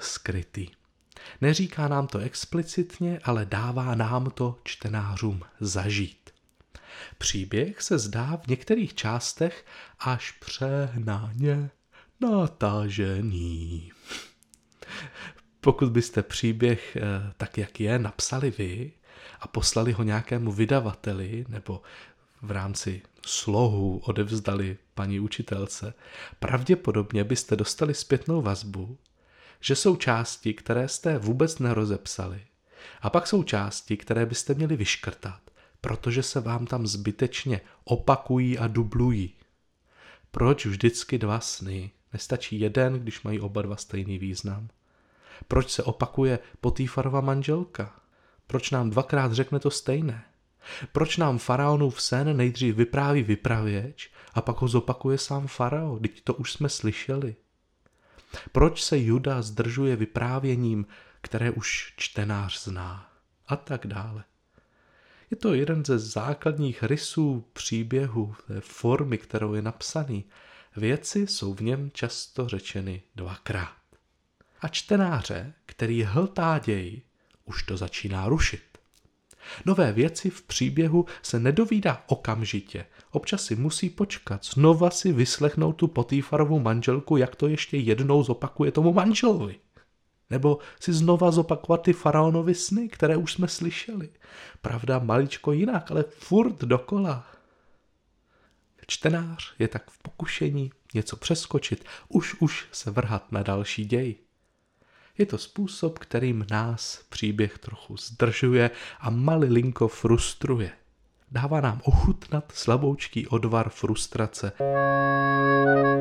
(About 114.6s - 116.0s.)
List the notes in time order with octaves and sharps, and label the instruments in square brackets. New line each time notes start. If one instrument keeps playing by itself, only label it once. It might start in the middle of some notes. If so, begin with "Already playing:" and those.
Already playing: [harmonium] C#3
[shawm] C#5
F#5
D#5
C#5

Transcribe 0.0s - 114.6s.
skrytý. Neříká nám to explicitně, ale dává nám to čtenářům zažít. Příběh se zdá v některých částech až přehnaně natažený. Pokud byste příběh eh, tak, jak je, napsali vy a poslali ho nějakému vydavateli nebo v rámci slohu odevzdali paní učitelce, pravděpodobně byste dostali zpětnou vazbu, že jsou části, které jste vůbec nerozepsali. A pak jsou části, které byste měli vyškrtat, protože se vám tam zbytečně opakují a dublují. Proč vždycky dva sny? Nestačí jeden, když mají oba dva stejný význam. Proč se opakuje Potýfarova manželka? Proč nám dvakrát řekne to stejné? Proč nám faraonův sen nejdřív vypráví vypravěč a pak ho zopakuje sám farao? Teď to už jsme slyšeli. Proč se Juda zdržuje vyprávěním, které už čtenář zná? A tak dále. Je to jeden ze základních rysů příběhu, té formy, kterou je napsaný. Věci jsou v něm často řečeny dvakrát. A čtenáře, který hltá děj, už to začíná rušit. Nové věci v příběhu se nedovídá okamžitě. Občas si musí počkat, znova si vyslechnout tu Potýfarovu manželku, jak to ještě jednou zopakuje tomu manželovi. Nebo si znova zopakovat ty faraonovy sny, které už jsme slyšeli. Pravda, maličko jinak, ale furt dokola. Čtenář je tak v pokušení něco přeskočit, už už se vrhat na další děj. Je to způsob, kterým nás příběh trochu zdržuje a malilinko frustruje. Dává nám ochutnat slaboučký odvar frustrace,